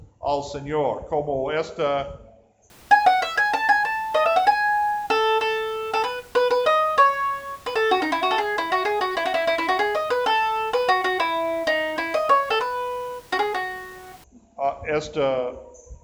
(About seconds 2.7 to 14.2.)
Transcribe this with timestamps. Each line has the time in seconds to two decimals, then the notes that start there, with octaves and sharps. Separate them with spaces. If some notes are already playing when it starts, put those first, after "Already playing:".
2.91 G#5
3.06 F#5
3.22 E5
3.37 G#5
3.53 A5
3.69 G#5
3.85 A5
4.14 D#5
4.26 E5
4.36 F#5
4.47 G#5
5.10 A4
5.41 A4
5.93 A4
6.04 B4
6.35 B4
6.51 B4
6.66 D#5
6.98 C#5
7.66 B4
7.76 A4
7.91 F#4
8.02 D#4
8.12 E4
8.23 F#4
8.31 A4
8.38 G#4
8.58 E4
8.72 F#4
8.85 G#4
9.01 F#4
9.17 E4
9.26 F#4
9.34 E4
9.47 E4
9.58 E4
9.68 F#4
9.79 G#4
9.95 D#5
10.10 B4
10.26 A4
10.73 B4
10.89 F#4
11.04 F#4
11.20 E4
11.67 D#4
11.98 E4
12.14 D#5
12.29 C#5
12.50 A4
12.61 B4
13.32 F#4
13.39 G#4
13.54 F#4